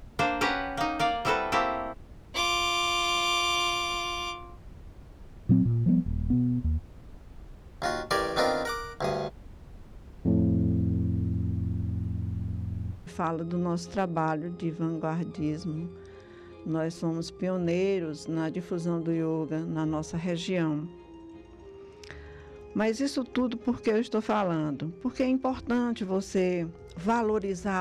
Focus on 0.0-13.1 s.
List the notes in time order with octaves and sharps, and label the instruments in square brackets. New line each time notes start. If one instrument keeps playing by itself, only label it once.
[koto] A#3 D4 C5
C#4 G4 B4 F#5 A#5
A#3 D#4
A#3 D5 F5
G3 C4 E4 F#4 A4 B4
A3 A#3 C4 E4 G4
[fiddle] F4 D6
[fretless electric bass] A#2 F#3 C4
A#2
F3 G3 G#3 B3
D#1
B2 B3
D#2
[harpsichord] D#2 F4 F#4
A1 G4 A#4 D5 G#5 C6
D#3 B3 C4 D4 F4 A#4
A#4 F#5 D6
D2 G2 D#6
[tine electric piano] F2 A2